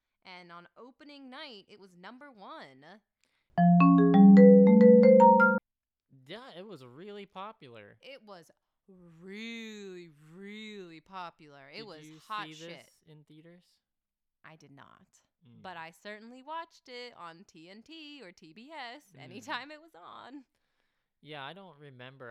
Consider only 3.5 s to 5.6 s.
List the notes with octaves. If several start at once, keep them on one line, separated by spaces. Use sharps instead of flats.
F3
C#4
G#4
G3
B4
A3
B4
C5
A#5
F6